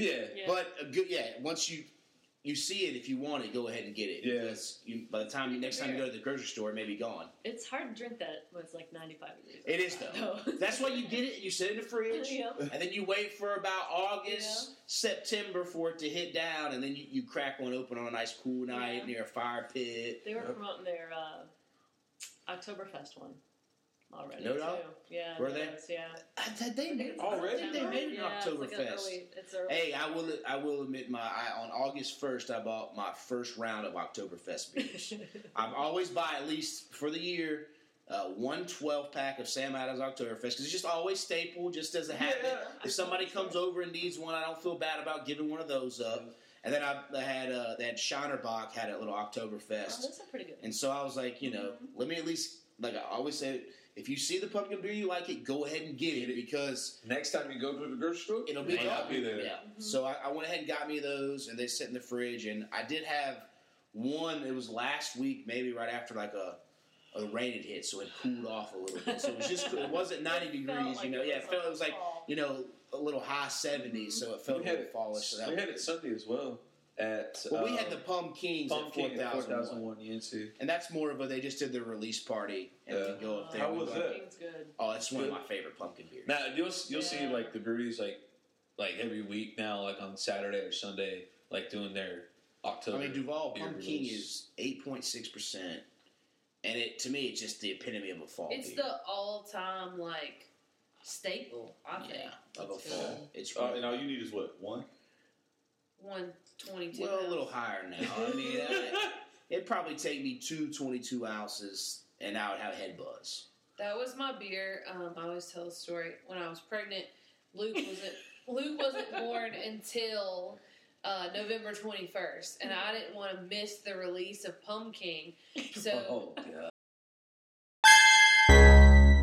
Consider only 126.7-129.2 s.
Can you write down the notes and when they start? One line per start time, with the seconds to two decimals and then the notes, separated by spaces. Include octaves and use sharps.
127.84 A5 G6 G#6 C7
128.49 C#2 B6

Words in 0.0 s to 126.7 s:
yeah. Yeah. But a good, yeah. Once you you see it, if you want it, go ahead and get it. Yeah. Because you, by the time you, next time you go to the grocery store, it may be gone. It's hard to drink that when it's like 95 degrees. It is though. outside. That's why you get it. You sit in the fridge, Yep. and then you wait for about August, September for it to hit down, and then you, you crack one open on a nice cool night Yeah. near a fire pit. They were promoting their uh, Oktoberfest one already. No doubt? Yeah. Were they? was, Yeah. I, they, they made, Already? I think they made an yeah, It's like early, it's early. Hey, I will. I will admit my. I, on August first, I bought my first round of Oktoberfest beers. I always buy at least for the year uh, one 12 pack of Sam Adams Oktoberfest because it's just always staple, just as a habit. Yeah. If somebody comes over and needs one, I don't feel bad about giving one of those up. And then I, I had uh, that Shiner Bock had a little Oh, Oktoberfest, those are pretty good. and so I was like, you know, let me at least like I always say, if you see the pumpkin beer you like it, go ahead and get it because Next time you go to the grocery store, It'll be May not gone. be there. Yeah. Mm-hmm. So I, I went ahead and got me those, and they sit in the fridge. And I did have one. It was last week, maybe right after like a a rain had hit, so it cooled off a little bit. So it was just it wasn't ninety Felt degrees, like you know. it Yeah, was it felt it was like fall. you know a little high seventies, mm-hmm. so it felt we a had little it. fallish. So we had it Sunday as well at. Well, we uh, had the Pumkings at Pumpkin four at four thousand thousand one, one UNC. and that's more of a they just did their release party and Yeah. we go up there. How was go- that? Pumpkin's good. Oh, it's one of my favorite pumpkin beers. Now you'll you'll see like the breweries like like every week now, like on Saturday or Sunday, like doing their October. I mean, Duvall beer Pumking is eight point six percent, and it to me it's just the epitome of a fall. It's beer. the all-time like staple. I think. of a fall. It's Uh, and all you need is what one? One twenty-two. well a little higher now. I mean, I, it'd probably take me two 22 ounces, and I would have head buzz. That was my beer. Um, I always tell the story. When I was pregnant, Luke wasn't Luke wasn't born until uh, November twenty first, and I didn't want to miss the release of Pumpkin. So Oh.